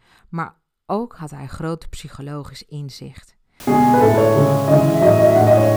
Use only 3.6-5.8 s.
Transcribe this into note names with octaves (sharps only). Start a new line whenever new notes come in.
B2 G#3 G#4
B4
A2 G#3 A4
C#5
C#3 G#3
C#3 E3 G#3 D#5
E5
A2 F#3 D#5
D#5
E5
A2 G#3 F#5
D#5
C#5